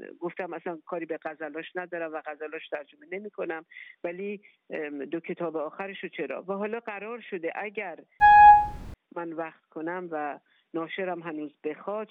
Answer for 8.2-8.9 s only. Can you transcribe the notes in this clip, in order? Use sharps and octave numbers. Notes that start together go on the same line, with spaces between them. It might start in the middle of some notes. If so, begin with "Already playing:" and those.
Already playing: G#5